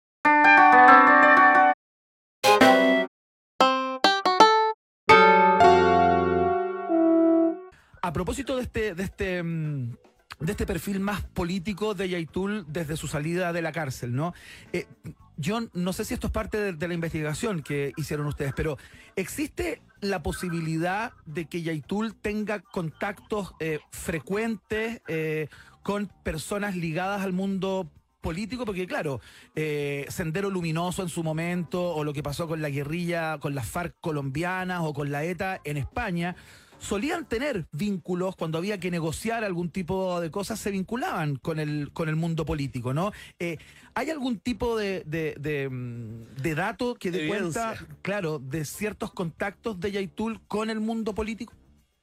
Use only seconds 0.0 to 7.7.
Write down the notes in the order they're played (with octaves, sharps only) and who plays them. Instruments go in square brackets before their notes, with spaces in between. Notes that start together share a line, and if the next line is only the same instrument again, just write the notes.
[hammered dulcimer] D4
G5
F#4
B3
C4
D5
D5
F#4
F#4
[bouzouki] G#3 D4 C5 [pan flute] G#5
[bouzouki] F#3 G3 [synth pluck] C4 [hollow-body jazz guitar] B4 C5 D5 [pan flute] E5
[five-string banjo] C4
G4
F#4
A4
[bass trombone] F#3 [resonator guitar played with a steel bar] G3 A4 [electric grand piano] D#6 C#7
[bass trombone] F2 [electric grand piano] F#4 F5
[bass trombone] E4